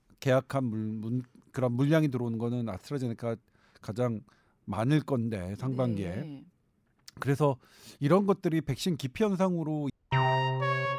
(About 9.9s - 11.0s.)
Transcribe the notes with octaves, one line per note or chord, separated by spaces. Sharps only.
C3 A#5
C#5